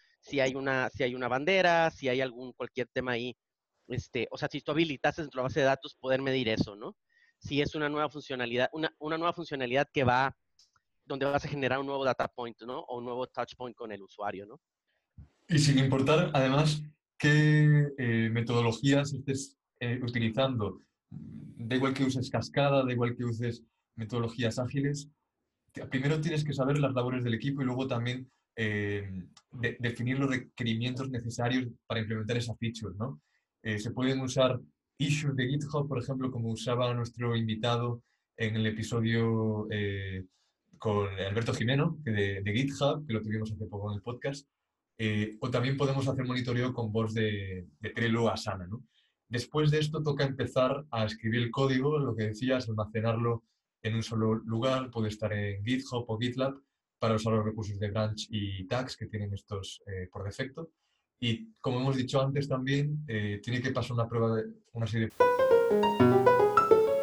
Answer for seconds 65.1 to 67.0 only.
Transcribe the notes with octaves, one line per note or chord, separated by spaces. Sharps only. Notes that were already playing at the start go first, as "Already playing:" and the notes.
B4
C5
A#4
G#3
A#5
B2
G4
B4
G#4
E6
A4
C#5